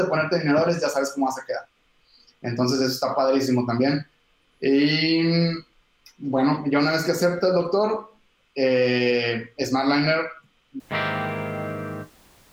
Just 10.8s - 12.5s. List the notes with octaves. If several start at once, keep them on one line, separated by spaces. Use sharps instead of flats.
G#2 D#3 E3 A#3 C4 G4